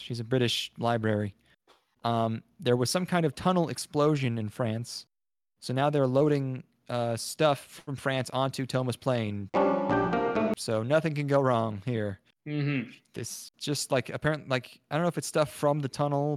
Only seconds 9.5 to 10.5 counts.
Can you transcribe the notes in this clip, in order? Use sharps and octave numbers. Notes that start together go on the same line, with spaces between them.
F3 G3 C#4 D4
A#1 D4 G4 G5
C3 A#3 A#4
G#2 A3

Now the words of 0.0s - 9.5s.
She's a British library. Um, there was some kind of tunnel explosion in France, so now they're loading uh, stuff from France onto Toma's plane.